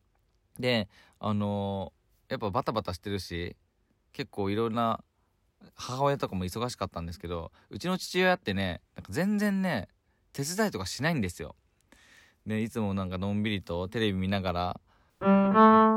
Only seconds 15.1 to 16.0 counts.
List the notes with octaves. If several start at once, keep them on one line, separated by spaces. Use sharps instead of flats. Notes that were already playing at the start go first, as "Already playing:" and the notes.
G3
A3